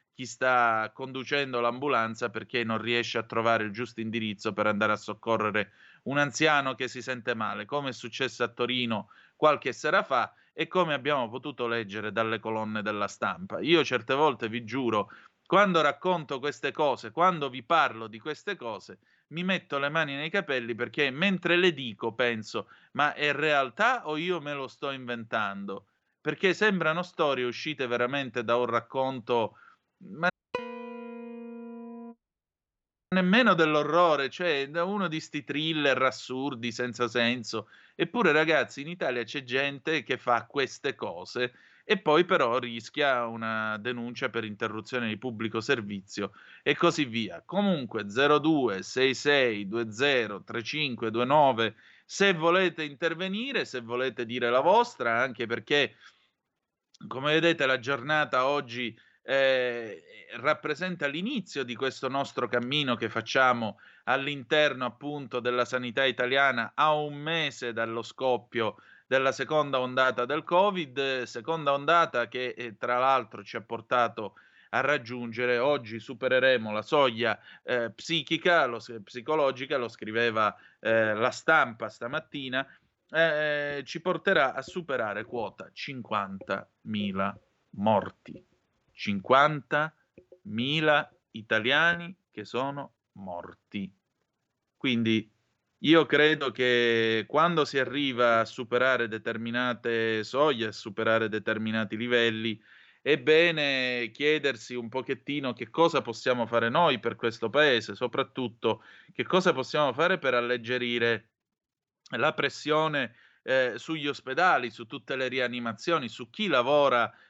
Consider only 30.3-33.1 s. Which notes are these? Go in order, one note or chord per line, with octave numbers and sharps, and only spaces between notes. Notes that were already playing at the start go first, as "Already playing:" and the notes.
A#3 B4